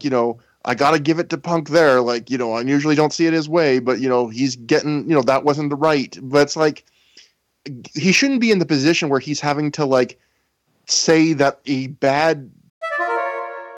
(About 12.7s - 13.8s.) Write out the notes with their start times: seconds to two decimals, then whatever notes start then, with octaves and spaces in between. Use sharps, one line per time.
12.83 E5
12.91 D5
12.99 F4
13.08 A#4
13.16 C#5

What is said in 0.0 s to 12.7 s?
you know, I got to give it to Punk there. Like, you know, I usually don't see it his way, but you know, he's getting, you know, that wasn't the right. But it's like he shouldn't be in the position where he's having to like say that a bad